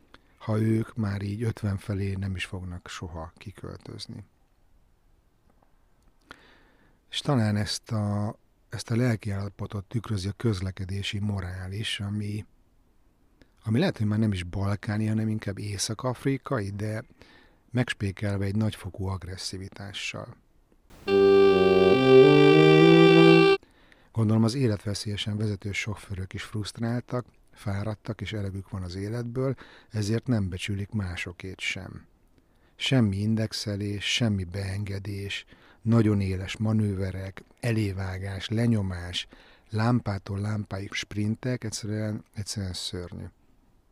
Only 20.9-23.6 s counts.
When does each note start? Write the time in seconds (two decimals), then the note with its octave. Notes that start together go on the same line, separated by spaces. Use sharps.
21.08 G2 G4
21.51 F#2
21.94 C3
22.23 D3
22.52 D#3
22.81 E3
23.09 E3